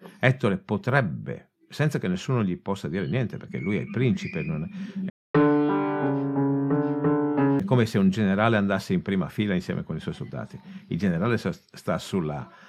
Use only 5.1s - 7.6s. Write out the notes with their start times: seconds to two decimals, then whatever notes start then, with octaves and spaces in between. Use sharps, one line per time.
5.34 D3
5.68 G3
6.02 C#3
6.36 C#3
6.70 D3
7.04 D3
7.37 C#3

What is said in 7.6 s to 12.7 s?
è, come se un generale andasse in prima fila insieme con i suoi soldati. Il generale sta sulla,